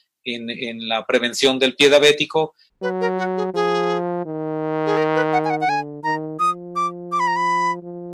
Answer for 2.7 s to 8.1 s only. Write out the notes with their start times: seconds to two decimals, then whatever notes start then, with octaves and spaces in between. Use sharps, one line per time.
2.82 F#3 B4
3.01 A#4
3.18 F#4
3.37 G#4
3.54 F3 G#4
4.25 D#3
4.86 G#4
4.97 A#4
5.15 B4
5.33 F#5
5.44 G#5
5.50 F#5
5.61 F#5
5.68 D3 G#5
6.03 D#3 A#5
6.39 F3 D#6
6.76 D6
7.12 D6
7.19 B5
7.27 A#5
7.36 B5
7.83 F3